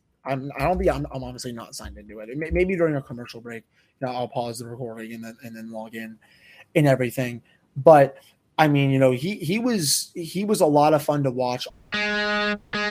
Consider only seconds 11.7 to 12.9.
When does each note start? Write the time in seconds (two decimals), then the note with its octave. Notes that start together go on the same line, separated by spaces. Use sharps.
11.94 G#3
12.74 G#3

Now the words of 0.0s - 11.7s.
I'm, I don't think I'm, I'm honestly not signed into it. Maybe during a commercial break, you know, I'll pause the recording and then and then log in and everything. But I mean, you know, he he was he was a lot of fun to watch